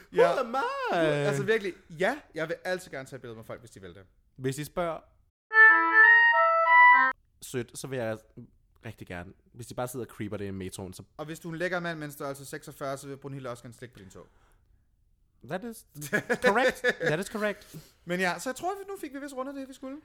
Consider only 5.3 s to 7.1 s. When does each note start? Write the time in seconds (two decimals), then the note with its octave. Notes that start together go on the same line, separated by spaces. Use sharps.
5.53 A4
5.69 E4
5.91 A4
6.03 A#5
6.33 E5
6.66 B5
6.93 C4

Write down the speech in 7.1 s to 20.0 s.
sødt, så vil jeg rigtig gerne. Hvis de bare sidder og creeper det i metroen, så Og hvis du er en lækker mand med en størrelse 46, så vil Brunhilde også gerne slikke på din tog. that is correct. That is correct. Men ja, så jeg tror, at nu fik vi vist rundet det, vi skulle.